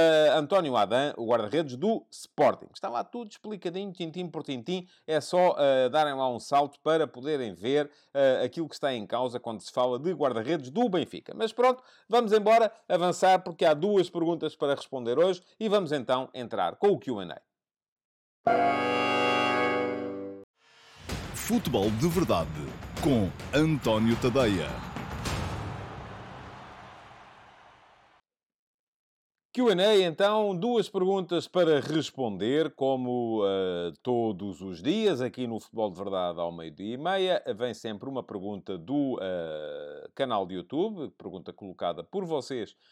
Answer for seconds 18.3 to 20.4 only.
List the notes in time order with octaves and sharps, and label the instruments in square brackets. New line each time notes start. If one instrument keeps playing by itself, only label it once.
[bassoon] G2 [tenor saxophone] B2 [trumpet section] G4 G#4 C#5 [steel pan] F5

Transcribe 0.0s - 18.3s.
António Adam, o guarda-redes do Sporting. Está lá tudo explicadinho, tintim por tintim, é só uh, darem lá um salto para poderem ver uh, aquilo que está em causa quando se fala de guarda-redes do Benfica. Mas pronto, vamos embora avançar porque há duas perguntas para responder hoje e vamos então entrar com o Q&A.